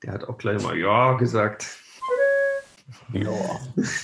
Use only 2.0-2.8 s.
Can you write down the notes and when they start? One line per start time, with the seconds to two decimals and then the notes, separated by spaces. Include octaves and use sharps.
2.02 C6
2.09 B4
2.17 C#5